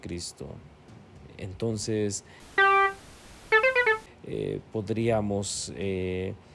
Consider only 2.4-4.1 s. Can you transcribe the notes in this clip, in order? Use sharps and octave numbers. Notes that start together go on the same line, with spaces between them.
G4
A4
C5
B4
A4